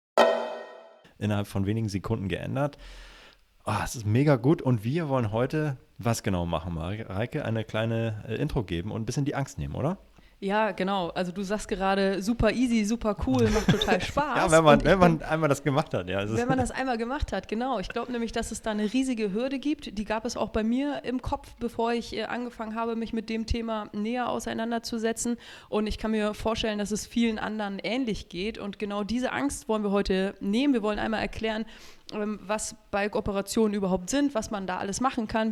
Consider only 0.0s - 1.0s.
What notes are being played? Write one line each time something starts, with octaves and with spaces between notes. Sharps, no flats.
B4 D#5 E5